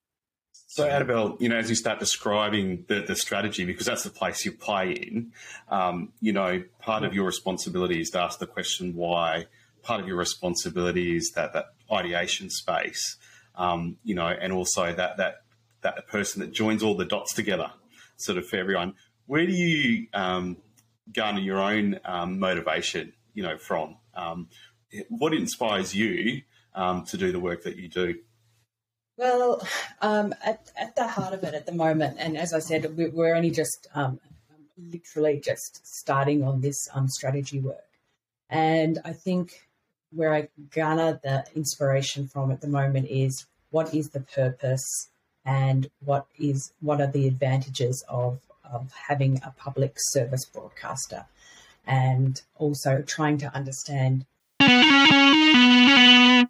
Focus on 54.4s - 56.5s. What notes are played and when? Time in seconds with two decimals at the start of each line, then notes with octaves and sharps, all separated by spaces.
54.61 C#4
54.68 B3
54.82 D#4
54.90 C#4
55.05 D#4
55.11 C#4
55.33 D#4
55.54 B3
55.87 C#4
55.97 B3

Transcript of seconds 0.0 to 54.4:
So, Annabelle, you know, as you start describing the, the strategy, because that's the place you play in, um, you know, part of your responsibility is to ask the question why. Part of your responsibility is that that ideation space, um, you know, and also that that that person that joins all the dots together, sort of for everyone. Where do you um, garner your own um, motivation, you know, from? Um, what inspires you um, to do the work that you do? Well, um, at, at, the heart of it at the moment, and as I said, we're only just um, literally just starting on this um, strategy work. And I think where I garner the inspiration from at the moment is what is the purpose and what is what are the advantages of, of having a public service broadcaster and also trying to understand